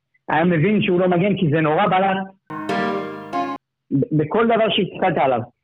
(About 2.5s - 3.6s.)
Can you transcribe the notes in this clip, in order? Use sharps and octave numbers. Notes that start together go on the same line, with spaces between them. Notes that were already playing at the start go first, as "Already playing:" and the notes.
Already playing: G#2 D#3
G3 A#3
C#4 F4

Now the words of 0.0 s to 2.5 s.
היה מבין שהוא לא מגן, כי זה נורא בלט